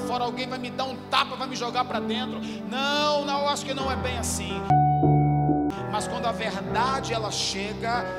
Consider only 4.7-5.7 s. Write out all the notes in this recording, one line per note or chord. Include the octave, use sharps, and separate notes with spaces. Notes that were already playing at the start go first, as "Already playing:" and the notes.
Already playing: D2 F#5
D2
D3